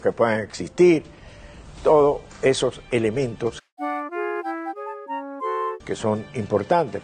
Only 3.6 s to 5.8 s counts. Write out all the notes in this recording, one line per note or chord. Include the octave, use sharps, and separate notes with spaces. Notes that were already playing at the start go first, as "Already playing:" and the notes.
D4 F#5
F4 G#4
E4 G5
G5
G#4 C#5
A5
C#4 A#5
F#4 A4 C5 C6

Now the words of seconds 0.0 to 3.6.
que puedan existir, todos esos elementos